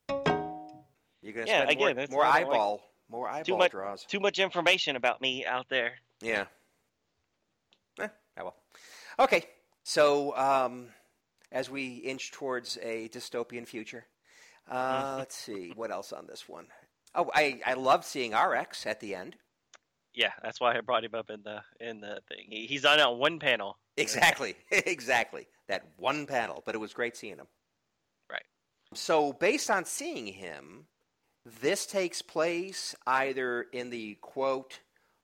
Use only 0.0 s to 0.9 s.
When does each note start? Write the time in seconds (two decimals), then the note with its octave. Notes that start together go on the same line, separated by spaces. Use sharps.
0.09 C#4
0.26 E2 D#4 A#4 F#5